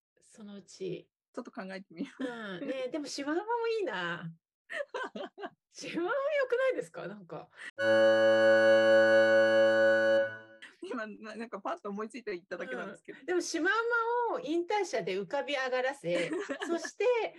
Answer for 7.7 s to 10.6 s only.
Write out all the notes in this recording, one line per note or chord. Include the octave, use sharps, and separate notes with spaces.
A2 C#5 F#6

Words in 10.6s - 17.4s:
う。今な、なんかパッと思いついて言っただけなんですけど。でもシマウマをインターシャで浮かび上がらせ、そして